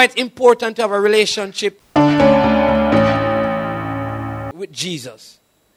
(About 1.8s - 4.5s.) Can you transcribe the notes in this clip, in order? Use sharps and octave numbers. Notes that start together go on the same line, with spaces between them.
D3 D4
D2 C#4
D2
D2
A1 C#4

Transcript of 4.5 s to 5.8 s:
with Jesus.